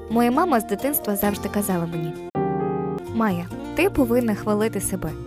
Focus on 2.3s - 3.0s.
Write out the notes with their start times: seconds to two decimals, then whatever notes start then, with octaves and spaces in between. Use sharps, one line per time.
2.35 D#2 C#3 F#3 G4
2.60 G#4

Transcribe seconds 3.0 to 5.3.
Майя, ти повинна хвалити себе.